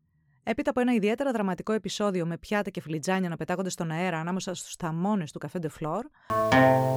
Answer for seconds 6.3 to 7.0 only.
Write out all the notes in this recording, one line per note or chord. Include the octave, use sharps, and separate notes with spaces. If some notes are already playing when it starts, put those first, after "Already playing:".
Already playing: A2 A3
C3